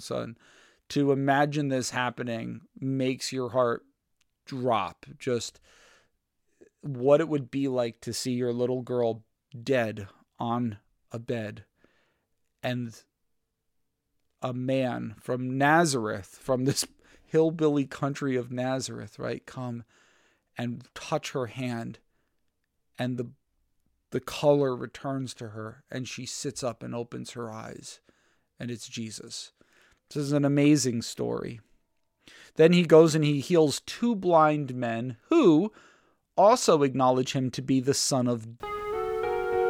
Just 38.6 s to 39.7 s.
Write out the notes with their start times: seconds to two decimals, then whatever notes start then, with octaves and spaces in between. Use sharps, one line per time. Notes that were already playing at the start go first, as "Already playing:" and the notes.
38.63 G#4
38.93 F#4 A4
39.23 F#4 G#4 A#4
39.53 F#4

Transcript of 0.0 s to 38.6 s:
son to imagine this happening makes your heart drop. Just what it would be like to see your little girl dead on a bed and a man from Nazareth, from this hillbilly country of Nazareth, right, come and touch her hand and the the color returns to her and she sits up and opens her eyes and it's Jesus. This is an amazing story. Then he goes and he heals two blind men who also acknowledge him to be the son of